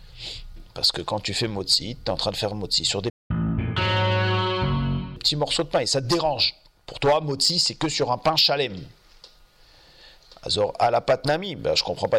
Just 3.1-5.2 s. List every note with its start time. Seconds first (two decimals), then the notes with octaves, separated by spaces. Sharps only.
3.30 A1
3.58 F2 A#2
3.78 G#2 F#3
4.61 F#1 F#2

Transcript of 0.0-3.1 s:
Parce que quand tu fais motzi, tu es en train de faire motzi sur des